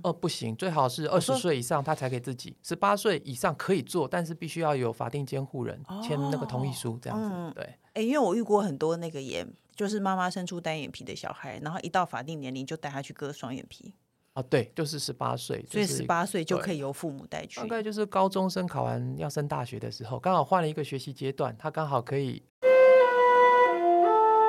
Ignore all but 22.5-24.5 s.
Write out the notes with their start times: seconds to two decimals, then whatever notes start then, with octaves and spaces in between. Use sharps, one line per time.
22.65 C5
23.00 B4
23.69 F4
24.04 A4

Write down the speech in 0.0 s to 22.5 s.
哦，不行，最好是二十岁以上他才可以自己。十八岁以上可以做，但是必须要有法定监护人签那个同意书，这样子。对。哎，因为我遇过很多那个眼。就是妈妈生出单眼皮的小孩，然后一到法定年龄就带他去割双眼皮。啊，对，就是十八岁，所以十八岁就可以由父母带去。大概就是高中生考完要升大学的时候，刚好换了一个学习阶段，他刚好可以